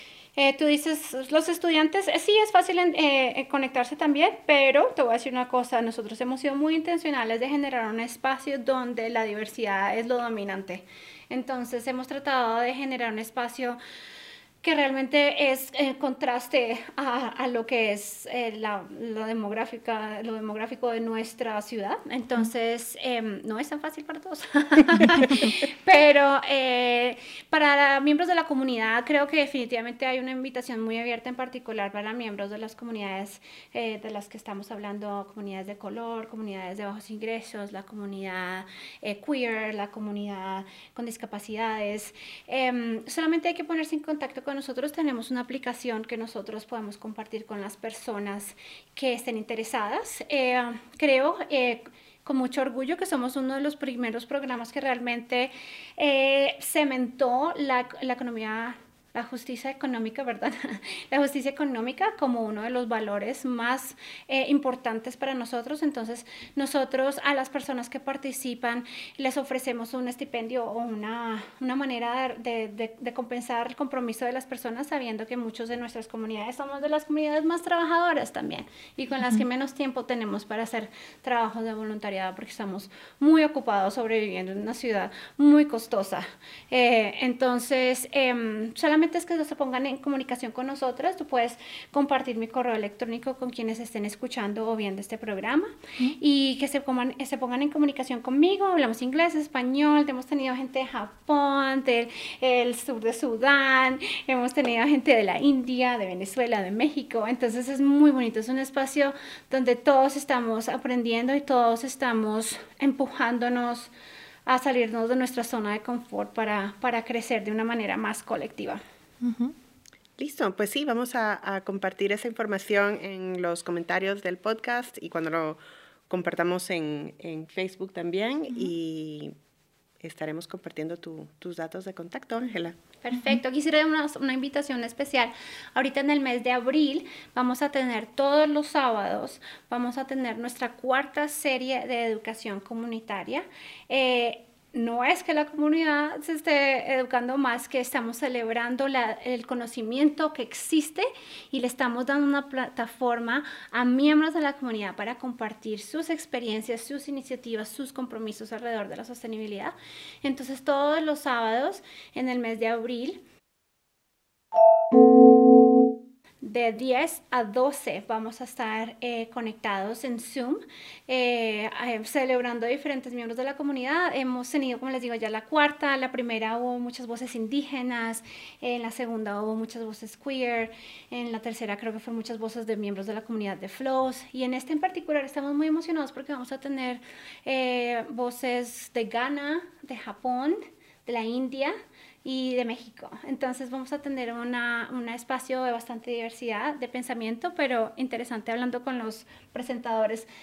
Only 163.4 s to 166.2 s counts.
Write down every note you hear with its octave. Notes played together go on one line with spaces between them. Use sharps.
E5 F5 A5
A#3 C4 A4 B4 F#5